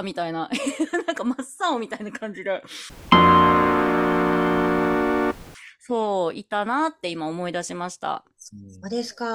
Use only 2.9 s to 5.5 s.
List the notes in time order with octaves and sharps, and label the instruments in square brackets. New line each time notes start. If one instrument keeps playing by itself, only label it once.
[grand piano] F2 [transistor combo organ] A#3 D4 F#4 [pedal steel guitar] C6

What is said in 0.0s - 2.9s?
みたいな。なんか真っ青みたいな感じで。